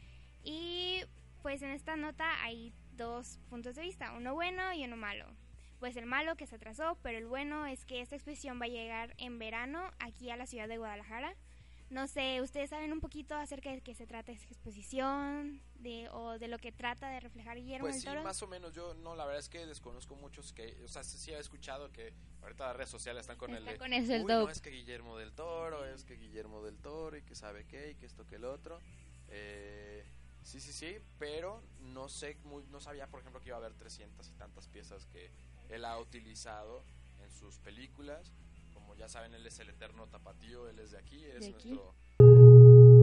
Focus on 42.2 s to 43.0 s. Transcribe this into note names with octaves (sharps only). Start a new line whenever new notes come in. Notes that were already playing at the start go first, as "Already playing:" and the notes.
Already playing: B2 G#4
B2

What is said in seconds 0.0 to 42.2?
Y pues en esta nota hay dos puntos de vista, uno bueno y uno malo. Pues el malo que se atrasó, pero el bueno es que esta exposición va a llegar en verano aquí a la ciudad de Guadalajara. No sé, ¿ustedes saben un poquito acerca de qué se trata esta exposición de, o de lo que trata de reflejar Guillermo Pues del sí, Toro? más o menos. Yo no, la verdad es que desconozco muchos que, o sea, sí, sí he escuchado que ahorita las redes sociales están con el Está de, con eso el "Uy, no, dope". es que Guillermo del Toro, es que Guillermo del Toro y que sabe qué y que esto que el otro. Eh, sí, sí, sí, pero no sé, muy, no sabía, por ejemplo, que iba a haber 300 y tantas piezas que él ha utilizado en sus películas. Como ya saben, él es el eterno tapatío, él es de aquí, es De aquí. nuestro